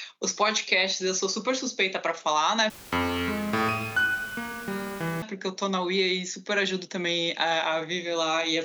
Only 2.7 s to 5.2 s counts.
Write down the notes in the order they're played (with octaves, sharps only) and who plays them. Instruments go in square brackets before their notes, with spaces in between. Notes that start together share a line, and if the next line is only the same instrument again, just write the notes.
[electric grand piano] F2
G#3
A2
D#7
F#6
A#3
G3
E3